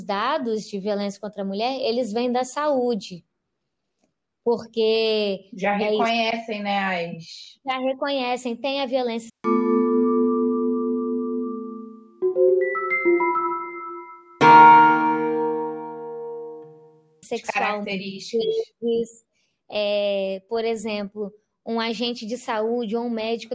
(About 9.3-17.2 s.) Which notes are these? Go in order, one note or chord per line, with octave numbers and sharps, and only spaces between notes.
A3 B3 F4 A4 D6
F#4
C5
G4
B6
E6
C7
F4
B5
E6
D#3 A#3 A#4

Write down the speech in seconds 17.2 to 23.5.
sexual. Características. É, por exemplo, um agente de saúde ou um médico